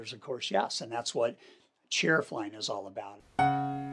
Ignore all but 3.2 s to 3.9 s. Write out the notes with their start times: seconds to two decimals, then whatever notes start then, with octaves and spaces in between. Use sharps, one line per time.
3.39 C#3 F#5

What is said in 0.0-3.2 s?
is of course yes. And that's what chair flying is all about.